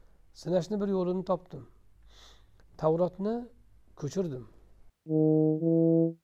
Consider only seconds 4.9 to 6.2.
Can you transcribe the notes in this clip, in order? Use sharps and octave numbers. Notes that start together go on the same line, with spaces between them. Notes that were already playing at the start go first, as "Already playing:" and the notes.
D#3
E3